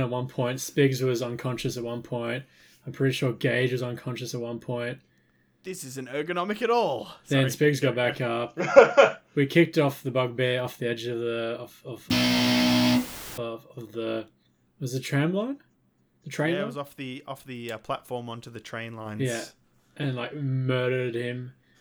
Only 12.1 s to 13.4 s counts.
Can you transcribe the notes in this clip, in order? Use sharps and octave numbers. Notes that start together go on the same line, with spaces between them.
B3 D#4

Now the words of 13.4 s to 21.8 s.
of, of the was the tram line, the train Yeah, line, it was off the off the uh, platform onto the train lines. Yeah. and like murdered him.